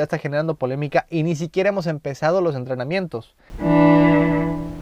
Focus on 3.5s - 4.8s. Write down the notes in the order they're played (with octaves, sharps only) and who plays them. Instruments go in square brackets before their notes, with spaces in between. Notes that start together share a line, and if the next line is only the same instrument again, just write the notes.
[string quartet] E3 D4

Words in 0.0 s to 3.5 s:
está generando polémica y ni siquiera hemos empezado los entrenamientos.